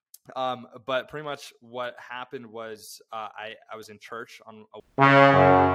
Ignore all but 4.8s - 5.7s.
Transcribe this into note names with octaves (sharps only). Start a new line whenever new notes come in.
C#3
F#2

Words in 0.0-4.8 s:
Um, but pretty much what happened was, uh, I, I was in church on a